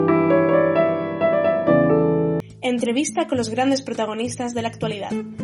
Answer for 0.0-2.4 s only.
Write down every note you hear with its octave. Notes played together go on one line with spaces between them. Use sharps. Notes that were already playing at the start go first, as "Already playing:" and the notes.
Already playing: G2 E3 G4
E4
C#5
C#5
D5
E5
E5
D5
E5
E2 C#3 E3 D5
A4